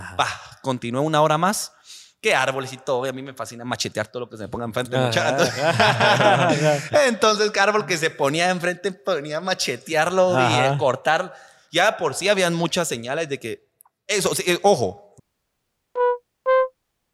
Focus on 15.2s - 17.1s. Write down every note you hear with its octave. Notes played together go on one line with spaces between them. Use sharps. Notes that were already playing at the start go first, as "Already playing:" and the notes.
B4
C5